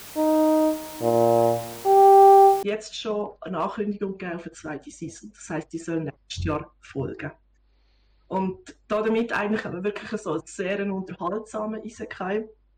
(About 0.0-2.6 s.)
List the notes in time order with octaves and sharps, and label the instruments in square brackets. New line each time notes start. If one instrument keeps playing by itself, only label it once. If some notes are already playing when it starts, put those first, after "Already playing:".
[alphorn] D#4
A#2
G4